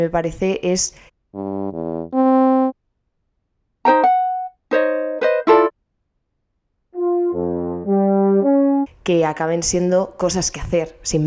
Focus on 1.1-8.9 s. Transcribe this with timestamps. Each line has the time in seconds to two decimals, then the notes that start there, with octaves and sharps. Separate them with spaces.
1.35 G2
1.73 E2
2.14 C4
3.85 D#4 C5 G5 A#5
4.03 F#5
4.71 D#4 C5 C#5 D#5
5.21 B4 C5 D#5
5.47 E4 F4 A4 D5
6.96 F4
7.32 F2
7.86 G3
8.43 C#4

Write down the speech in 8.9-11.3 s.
que acaben siendo cosas que hacer, sin